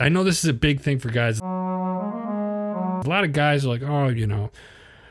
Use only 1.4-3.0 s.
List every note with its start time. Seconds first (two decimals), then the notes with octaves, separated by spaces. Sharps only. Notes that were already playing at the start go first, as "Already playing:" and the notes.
Already playing: F#3
1.99 G#3
2.12 A#3
2.26 G#3
2.74 F#3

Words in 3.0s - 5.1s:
A lot of guys are like oh you know